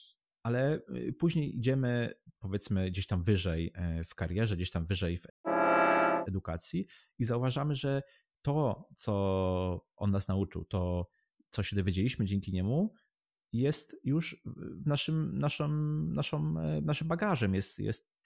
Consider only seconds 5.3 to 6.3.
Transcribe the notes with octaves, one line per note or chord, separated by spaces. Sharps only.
G#2 C3 F3 C#4 D4 E4